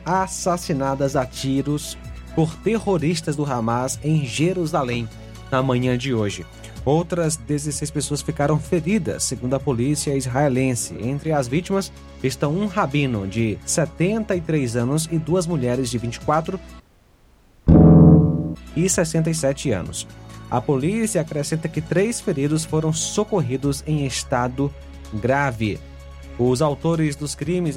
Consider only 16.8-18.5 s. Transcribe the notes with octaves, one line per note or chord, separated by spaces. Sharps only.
E2 G#2 D3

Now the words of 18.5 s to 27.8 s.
e 67 anos. A polícia acrescenta que três feridos foram socorridos em estado grave. Os autores dos crimes